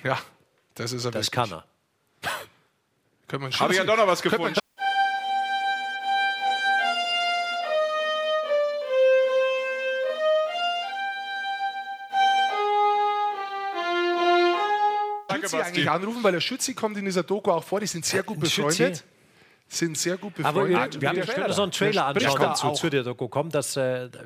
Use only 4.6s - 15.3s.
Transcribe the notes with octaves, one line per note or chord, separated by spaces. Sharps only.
G5
G5
G5
G5
F5
D#5
D5
C5
C5
D#5
F5
G5
G5
G#4
G4
F4
F4
G#4